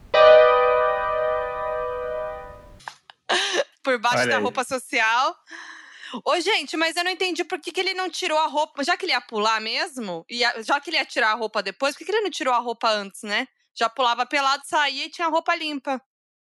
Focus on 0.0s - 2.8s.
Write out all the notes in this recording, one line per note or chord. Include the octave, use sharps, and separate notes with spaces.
B4 D5 D#5 G5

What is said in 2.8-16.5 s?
por baixo Olha da aí. roupa social. Ô, gente, mas eu não entendi por que, que ele não tirou a roupa. Já que ele ia pular mesmo, e já que ele ia tirar a roupa depois, por que, que ele não tirou a roupa antes, né? Já pulava pelado, saía e tinha a roupa limpa.